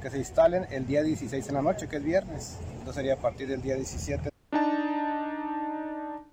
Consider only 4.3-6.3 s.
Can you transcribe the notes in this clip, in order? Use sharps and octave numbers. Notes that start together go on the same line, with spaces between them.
D4 D#4 A5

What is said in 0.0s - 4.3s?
que se instalen el día 16 en la noche, que es viernes. Entonces sería a partir del día 17